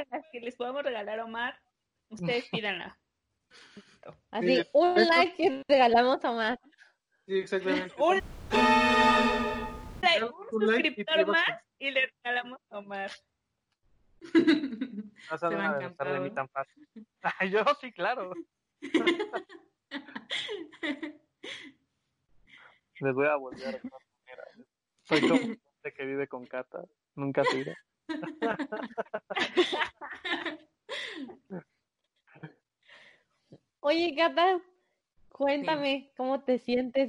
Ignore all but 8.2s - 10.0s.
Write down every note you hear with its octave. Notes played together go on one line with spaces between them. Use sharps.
A#3 B3 A4 D#5 A5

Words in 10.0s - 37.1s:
like, un like y suscriptor a- más y le regalamos a Omar. No se Te va van a a deshacer de mí tan fácil. Yo sí, claro. Les voy a volver maneras. Soy como gente que vive con Cata. Nunca irá. Oye, Cata, cuéntame cómo te sientes